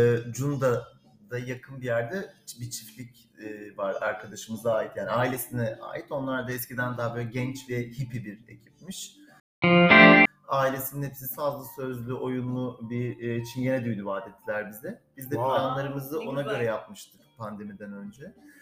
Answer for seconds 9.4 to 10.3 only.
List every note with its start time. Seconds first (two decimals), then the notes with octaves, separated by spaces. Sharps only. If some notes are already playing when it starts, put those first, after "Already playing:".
9.64 F3
9.90 A3 D4 G4 C5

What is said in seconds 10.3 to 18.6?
Ailesinin hepsi sazlı sözlü oyunlu bir e, çingene düğünü vaat ettiler bize. Biz de Vay. planlarımızı ona göre yapmıştık pandemiden önce.